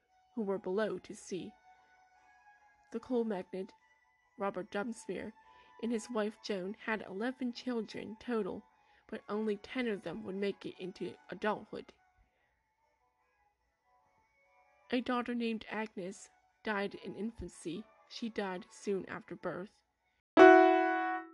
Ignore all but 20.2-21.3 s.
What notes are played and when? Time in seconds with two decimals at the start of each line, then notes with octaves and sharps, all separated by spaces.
20.37 E4 F#4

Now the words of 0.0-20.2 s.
who were below to see. The coal magnate Robert Dunsmuir, and his wife Joan had 11 children total, but only 10 of them would make it into adulthood. A daughter named Agnes died in infancy. She died soon after birth.